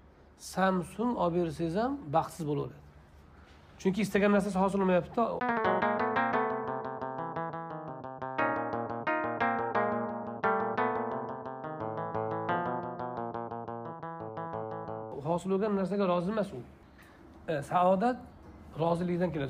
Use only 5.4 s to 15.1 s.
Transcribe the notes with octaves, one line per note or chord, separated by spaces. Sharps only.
B3
A#3
A3
A#2 F#3 G#3
A#2 G#3 A#3
A#2 A3 B3
A#2 A#3 C4
C3 A3 B3
C3
C3
C3
C3
E3
E3
E3
D#3
C3
C3
C3
A#2 C#4 D#4
A#2
A#2
A#2
A#2 D#4 F4
A#2
A#2 A#3 C4
A#2
A#2 G#3 A#3
A#2
A#2
A#2
A#2 G3 A3
A#2
A#2 A3 B3
A#2
C3
C3
C3
D#3
A2
E3
A2
E3
B2 F3
B2
B2
B2
A#2
A#2
A#2
A#2
E3
E3
A2
E3
A2
E3
A2